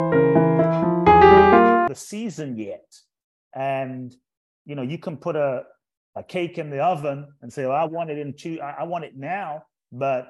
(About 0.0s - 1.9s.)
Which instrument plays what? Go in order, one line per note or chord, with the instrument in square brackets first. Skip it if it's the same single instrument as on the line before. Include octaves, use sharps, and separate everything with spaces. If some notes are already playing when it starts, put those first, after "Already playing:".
Already playing: [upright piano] E3 [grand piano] C5
[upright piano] C#3 [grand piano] A#4
[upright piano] E3
E4
F3
[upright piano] E2 [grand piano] G#4
[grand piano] G4
[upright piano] G3
[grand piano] G4
[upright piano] A#3 [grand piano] F4